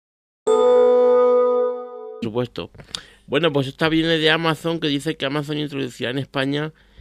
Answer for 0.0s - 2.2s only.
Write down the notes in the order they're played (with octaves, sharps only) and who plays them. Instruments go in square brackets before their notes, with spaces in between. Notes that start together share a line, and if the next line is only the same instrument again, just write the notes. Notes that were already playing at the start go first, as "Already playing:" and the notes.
[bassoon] B3 [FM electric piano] A4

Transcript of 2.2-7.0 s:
supuesto. Bueno, pues esta viene de Amazon que dice que Amazon introducirá en España